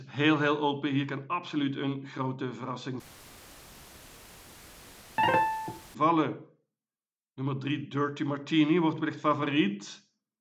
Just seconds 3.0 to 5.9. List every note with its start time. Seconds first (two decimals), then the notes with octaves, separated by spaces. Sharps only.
5.18 A5
5.23 A#5
5.28 C5
5.34 A5